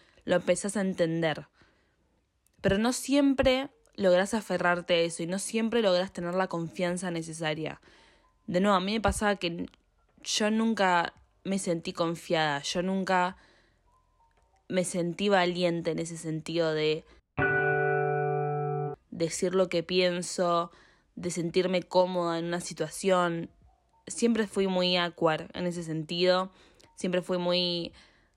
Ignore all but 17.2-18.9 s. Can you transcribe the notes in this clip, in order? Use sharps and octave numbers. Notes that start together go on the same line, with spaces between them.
D3 G4 F#6